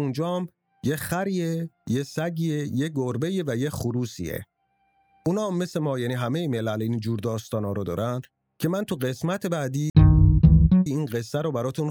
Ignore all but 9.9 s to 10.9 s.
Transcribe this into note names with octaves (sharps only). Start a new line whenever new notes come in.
F#1 B1 G2 D#3
F#1 C#2 D#3 E3
F#3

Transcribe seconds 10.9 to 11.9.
این قصه رو براتون